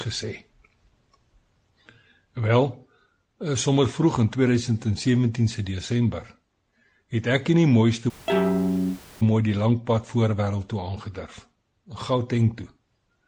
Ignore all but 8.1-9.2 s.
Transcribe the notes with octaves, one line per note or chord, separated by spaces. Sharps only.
F#2 G4 E5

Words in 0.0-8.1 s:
gesê. Wel, eh, sommer vroeg in 2017 se Desember het ek in die mooiste